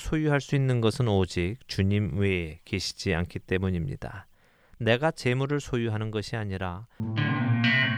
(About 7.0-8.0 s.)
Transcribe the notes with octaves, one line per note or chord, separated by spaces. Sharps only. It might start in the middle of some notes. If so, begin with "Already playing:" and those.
Already playing: A2
D3
C3
A#2
C3
A2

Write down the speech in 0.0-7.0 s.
소유할 수 있는 것은 오직 주님 외에 계시지 않기 때문입니다. 내가 재물을 소유하는 것이 아니라